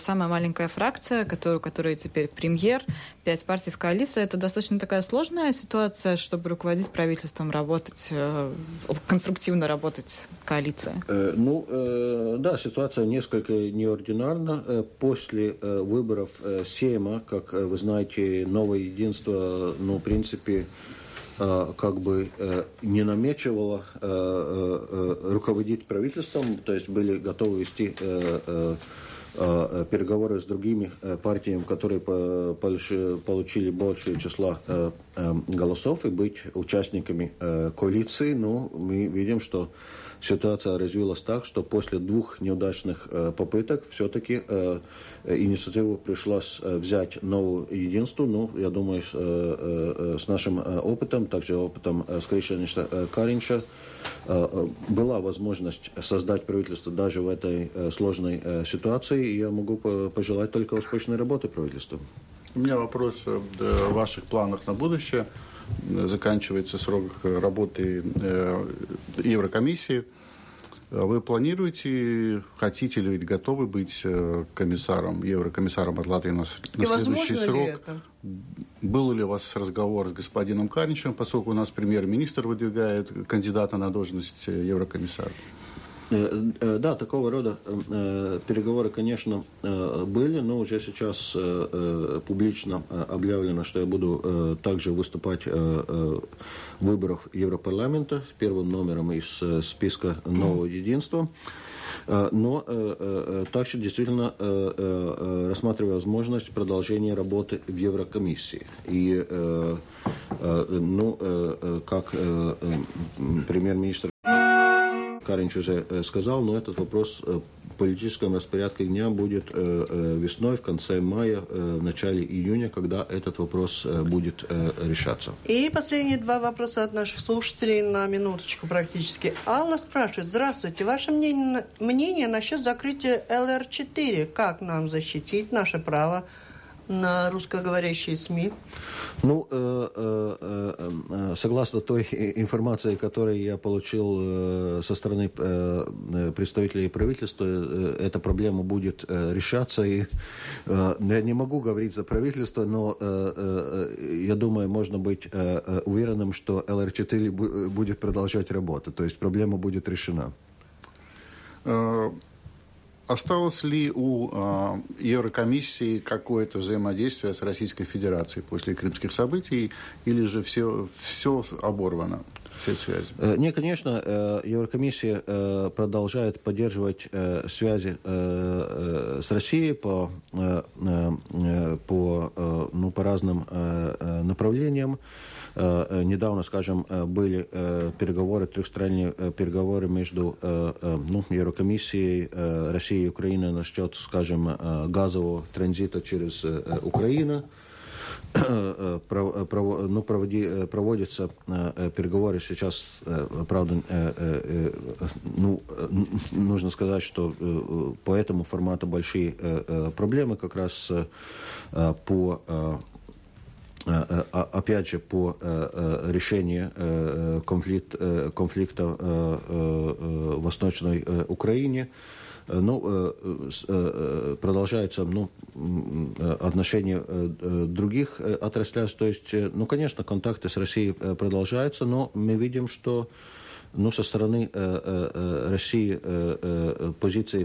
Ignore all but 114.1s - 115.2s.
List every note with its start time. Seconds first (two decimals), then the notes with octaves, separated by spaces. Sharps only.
114.27 A#3 F#4 F#5